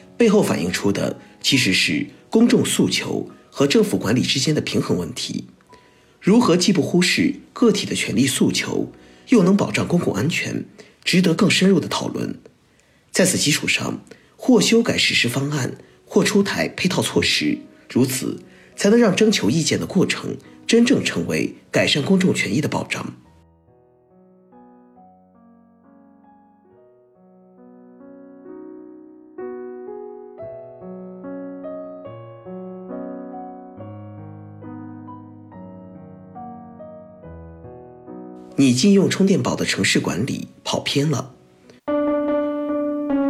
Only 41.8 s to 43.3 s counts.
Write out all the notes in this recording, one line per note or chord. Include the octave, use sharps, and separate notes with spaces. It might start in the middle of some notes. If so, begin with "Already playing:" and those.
D4
D4
D4
D4
C#4